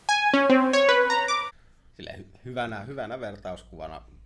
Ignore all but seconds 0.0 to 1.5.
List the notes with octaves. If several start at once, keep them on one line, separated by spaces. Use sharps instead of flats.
G#5
C#4
C4
C#5
B4
A#5
D6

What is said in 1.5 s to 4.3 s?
Sille hyvänä, hyvänä vertauskuvana